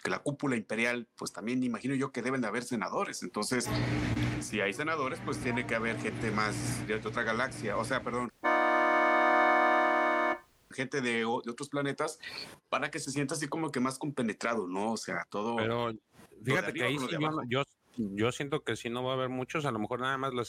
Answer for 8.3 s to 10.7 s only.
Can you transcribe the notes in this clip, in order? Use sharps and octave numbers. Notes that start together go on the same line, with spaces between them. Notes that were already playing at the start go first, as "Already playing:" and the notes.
B3 D#4 F4 D5 F#5